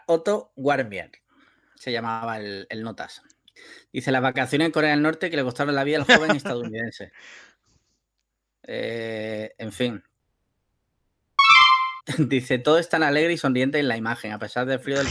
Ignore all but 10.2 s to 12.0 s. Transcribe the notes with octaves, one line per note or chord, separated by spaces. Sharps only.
C#6
E6
D6
C6